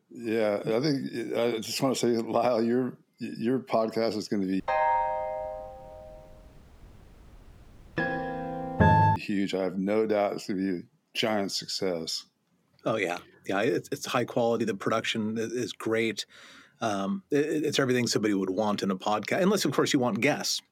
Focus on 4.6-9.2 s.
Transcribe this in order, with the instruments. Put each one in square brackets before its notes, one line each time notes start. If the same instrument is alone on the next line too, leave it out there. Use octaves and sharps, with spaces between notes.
[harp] C5 D#5 G5 G#5 A#5 C6
[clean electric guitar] E3 A#3 C4 [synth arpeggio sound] G#6
[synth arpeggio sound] F2 F3 G#3 [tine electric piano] G#2 D#3 G#6 [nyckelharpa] A5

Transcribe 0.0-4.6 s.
Yeah. I think I just want to say, Lyle, your, your podcast is going to be